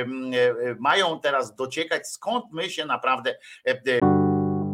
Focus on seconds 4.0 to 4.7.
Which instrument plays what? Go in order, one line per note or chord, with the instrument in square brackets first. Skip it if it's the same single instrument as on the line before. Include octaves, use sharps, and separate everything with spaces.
[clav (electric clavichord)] G2 D3 G3 F#4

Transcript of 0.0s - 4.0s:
mają teraz dociekać, skąd my się naprawdę